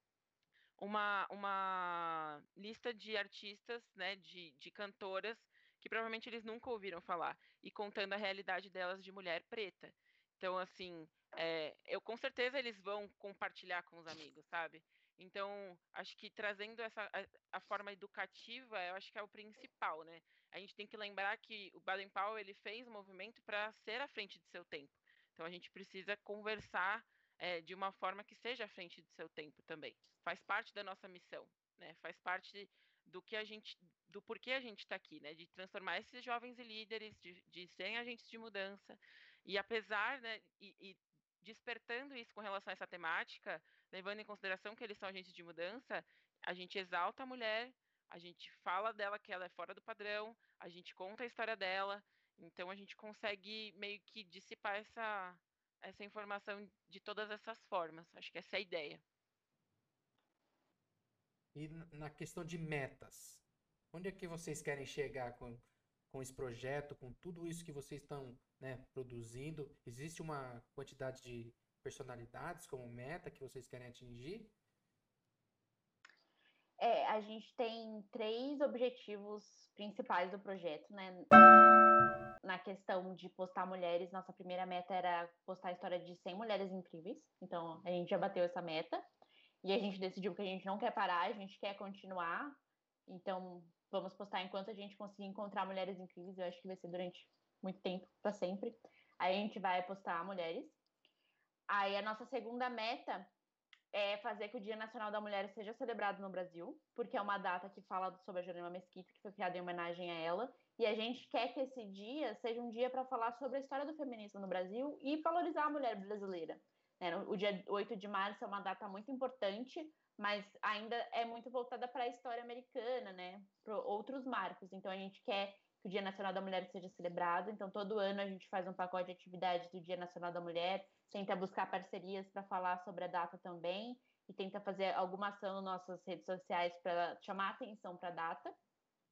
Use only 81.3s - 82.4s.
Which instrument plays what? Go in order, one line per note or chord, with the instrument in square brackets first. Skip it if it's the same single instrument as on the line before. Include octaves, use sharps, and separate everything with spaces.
[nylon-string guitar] A3 F4 F#5 [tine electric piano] D5 E6 G6